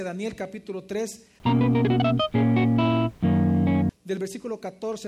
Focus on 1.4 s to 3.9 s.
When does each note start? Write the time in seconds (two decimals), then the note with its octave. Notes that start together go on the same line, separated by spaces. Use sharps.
1.45 B2 A#3 C#4 A#5
1.61 B4
1.75 A#4
1.85 G#4
1.90 F#4
2.00 F#5
2.04 E5
2.19 D#5
2.34 A#2 A#3 C#4 G#4
2.56 F#4
2.78 E4
3.23 F#2 D#3 A#3 C#4
3.67 C#4